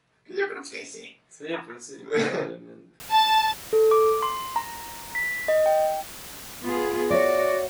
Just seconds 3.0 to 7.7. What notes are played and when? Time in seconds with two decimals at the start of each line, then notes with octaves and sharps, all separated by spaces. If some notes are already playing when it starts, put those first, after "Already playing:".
3.11 A5
3.73 A4
3.91 D6
4.23 C6
4.56 A#5
5.15 B6
5.48 D#5
5.66 G5
6.65 B3 F4 G#4
7.10 F#4 C#5 D5 E5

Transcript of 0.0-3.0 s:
Que yo creo que sí. Sí, pues sí, probablemente.